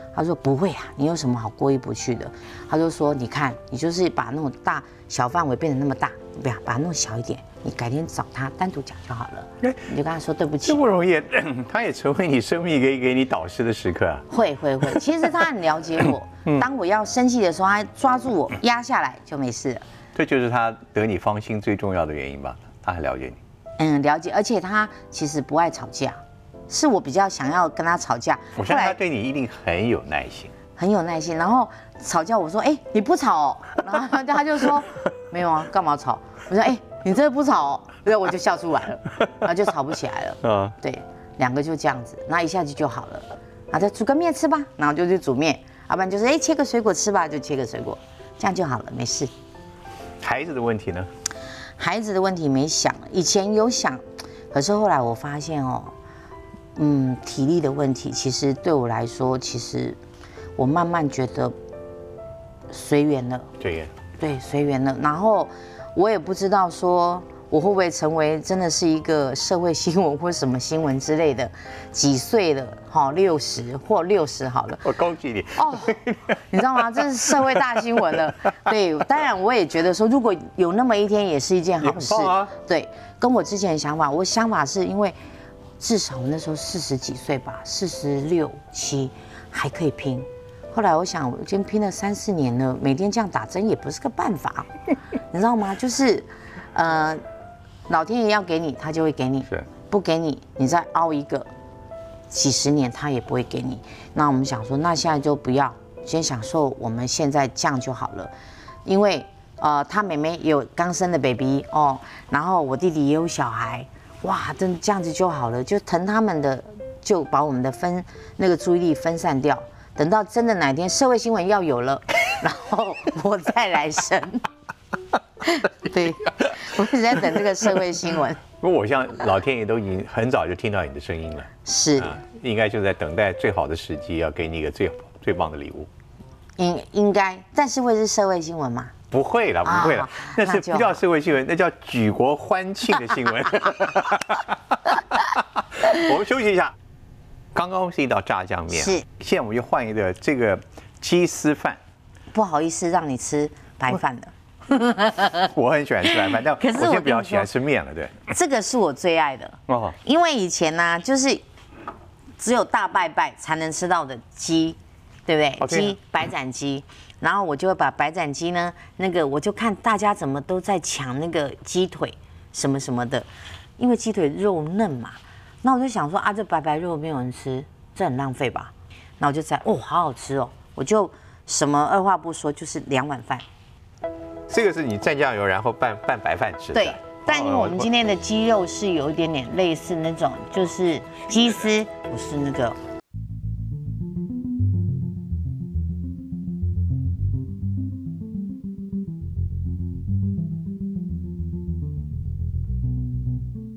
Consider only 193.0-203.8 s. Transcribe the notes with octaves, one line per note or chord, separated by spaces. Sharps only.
A1
A1
A1
A1
D3
A1
F3
F3
B3
B3
G2
F3
C3
F3
F3
E2
C3
F3
E2
F3
C4
C4
F3
F3
F2
F2
C3
F2
G1
C3
G2
G2
C4
C4
E3
A3
G3
C4
G3
G3
G3
E3
F1
F1
F1
F2
F2
F1
G2
G3
E3
E3
G3
G3
F3
E2
F3
E2
F3
E2
D3
D2
E1
E1
E1
E1
B1
B2
B3
B1
B2
B2
A3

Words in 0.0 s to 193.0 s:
他说不会啊，你有什么好过意不去的？他就说你看，你就是把那种大小范围变得那么大，不要把它弄小一点。你改天找他单独讲就好了。你就跟他说对不起这。不容易，他也成为你生命一个给你导师的时刻啊。会会会， 其实他很了解我。当我要生气的时候，他抓住我压下来就没事了。这就是他得你芳心最重要的原因吧？他很了解你。嗯，了解，而且他其实不爱吵架，是我比较想要跟他吵架。我相信他对你一定很有耐心。很有耐心，然后吵架，我说，哎、你不吵哦，然后他就说，没有啊，干嘛吵？我说，哎、你真的不吵哦，然后我就笑出来了，然后就吵不起来了。嗯，对，两个就这样子，那一下子就好了，然后再煮个面吃吧，然后就去煮面，要不然就是哎、切个水果吃吧，就切个水果，这样就好了，没事。孩子的问题呢？孩子的问题没想，以前有想，可是后来我发现哦，嗯，体力的问题，其实对我来说，其实我慢慢觉得随缘了，这个对，随缘了。然后我也不知道说我会不会成为真的是一个社会新闻或什么新闻之类的，几岁了，哈，六十或六十好了。我恭喜你。哦，你知道吗？这是社会大新闻了。对，当然我也觉得说，如果有那么一天，也是一件好事。对，跟我之前的想法，我想法是因为至少我那时候四十几岁吧，四十六七还可以拼。后来我想，我已经拼了三四年了，每天这样打针也不是个办法，你知道吗？就是，呃，老天爷要给你，他就会给你；是不给你，你再凹一个几十年，他也不会给你。那我们想说，那现在就不要，先享受我们现在这样就好了，因为 呃，他妹妹有刚生的 baby 哦，然后我弟弟也有小孩，哇，真这样子就好了，就疼他们的，就把我们的分那个注意力分散掉。等到真的哪天社会新闻要有了，然后我再来生。对，我一直在等这个社会新闻。不过我像老天爷都已经很早就听到你的声音了是，啊，应该就在等待最好的时机，要给你一个最最棒的礼物。应应该，但是会是社会新闻吗？不会了，不会了啊，那是不叫社会新闻，那叫举国欢庆的新闻。我们休息一下，刚刚是一道炸酱面，是现在我们就换一个这个鸡丝饭。不好意思让你吃白饭的，我很喜欢吃白饭，但可是我现在我比较喜欢吃面了，对。这个是我最爱的。哦，因为以前呢、就是只有大拜拜才能吃到的鸡，对不对？鸡白斩鸡，然后我就会把白斩鸡呢，那个我就看大家怎么都在抢那个鸡腿什么什么的，因为鸡腿肉嫩嘛，那我就想说啊，这白白肉没有人吃，这很浪费吧？那我就在哦，好好吃哦，我就什么二话不说，就是两碗饭，这个是你蘸酱油，然后拌拌白饭吃的。对，但因为哦我们今天的鸡肉是有一点点类似那种，就是鸡丝，不是那个